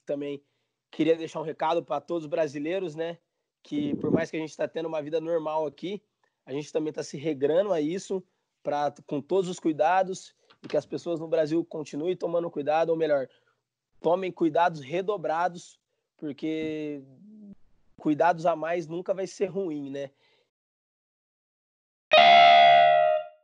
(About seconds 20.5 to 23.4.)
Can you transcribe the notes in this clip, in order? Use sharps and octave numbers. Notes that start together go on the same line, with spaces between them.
D#5 F5